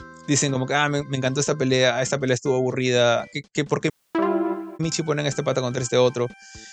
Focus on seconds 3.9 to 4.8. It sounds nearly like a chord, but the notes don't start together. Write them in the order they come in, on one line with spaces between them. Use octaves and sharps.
E4 G3 F4